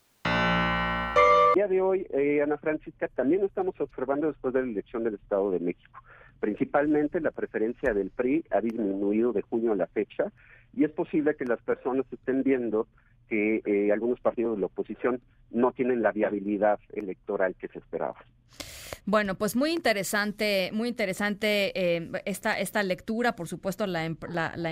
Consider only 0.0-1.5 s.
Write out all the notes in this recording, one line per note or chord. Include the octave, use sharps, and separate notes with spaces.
A#1
B4 D5 D6 C7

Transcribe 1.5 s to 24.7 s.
día de hoy, eh, Ana Francisca, también lo estamos observando después de la elección del Estado de México. Principalmente la preferencia del PRI ha disminuido de junio a la fecha y es posible que las personas estén viendo que eh, algunos partidos de la oposición no tienen la viabilidad electoral que se esperaba. Bueno, pues muy interesante, muy interesante eh, esta, esta lectura, por supuesto, la, la, la